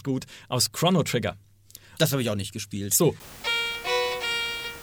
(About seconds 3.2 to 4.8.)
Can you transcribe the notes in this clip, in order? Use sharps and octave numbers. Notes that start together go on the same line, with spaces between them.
A#4
F#4 B4
A#4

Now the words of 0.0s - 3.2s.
gut, aus Chrono Trigger. Das habe ich auch nicht gespielt. So,